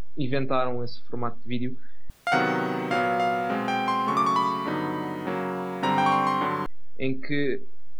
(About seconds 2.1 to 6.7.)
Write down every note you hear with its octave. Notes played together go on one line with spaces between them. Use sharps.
F5
C3 D#3 F#3 B3 F#5
A#2 F#3 B3 F5
F5
B2 G#3 C4
G5
C6
C#3 F#3 A3 C#6
D6
C#6
B5
G2 D3 F#3 B3 D#4
C#3 F#3 A#3
G2 D3 G3 C4 A#5
G5
C#6
C6
C6
G2 D3 F#3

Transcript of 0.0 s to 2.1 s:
inventaram esse formato de vídeo,